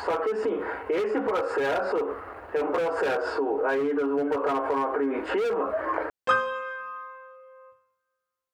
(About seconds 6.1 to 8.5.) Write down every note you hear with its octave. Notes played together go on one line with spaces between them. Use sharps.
C5 D#6 G6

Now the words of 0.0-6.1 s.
Só que assim, esse processo é um processo, aí nós vamos botar na forma primitiva,